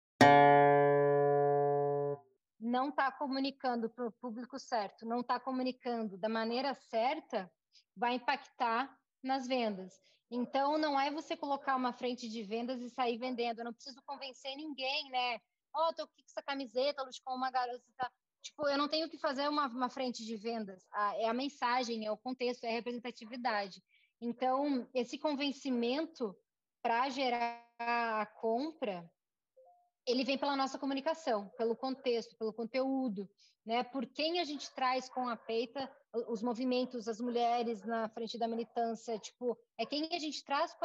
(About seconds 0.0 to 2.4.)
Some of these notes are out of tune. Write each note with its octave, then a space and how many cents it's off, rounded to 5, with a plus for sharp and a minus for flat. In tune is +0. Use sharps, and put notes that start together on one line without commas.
D3 -45